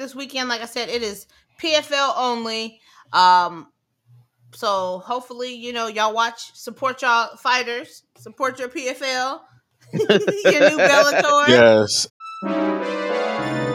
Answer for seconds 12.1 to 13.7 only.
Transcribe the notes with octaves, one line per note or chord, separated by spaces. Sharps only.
E6
F#3 G3 C#4 D#4 E4
B4 C5 D5
A3 G#4 B4 C#5 F5 F#5
C2 D3 D#4 B4 A6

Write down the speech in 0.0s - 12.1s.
this weekend. Like I said, it is PFL only. Um, so hopefully, you know, y'all watch, support y'all fighters, support your PFL, your new Bellator. Yes,